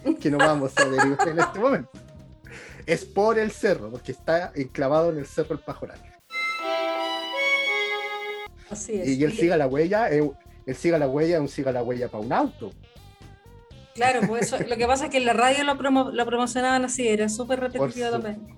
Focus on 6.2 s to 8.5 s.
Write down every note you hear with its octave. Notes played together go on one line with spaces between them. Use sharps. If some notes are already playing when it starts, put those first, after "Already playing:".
E6 C7
E4 G4
B5
C#5 C#6
G#4
G#4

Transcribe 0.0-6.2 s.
que no vamos a derivar en este momento. Es por el cerro, porque está enclavado en el cerro El Pajonal.